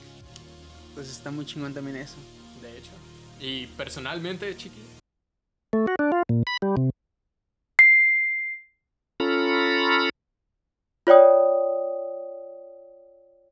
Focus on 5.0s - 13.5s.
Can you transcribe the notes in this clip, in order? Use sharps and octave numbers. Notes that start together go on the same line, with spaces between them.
A3
F#4
D4
F4
A#2
B5
G3
C3
C7
C#4 F4 A4 A#5 B5
F4 C#5 D5 G5 D#6